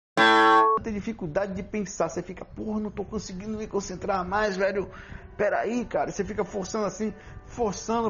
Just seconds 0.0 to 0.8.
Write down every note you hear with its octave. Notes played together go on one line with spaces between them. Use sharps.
A2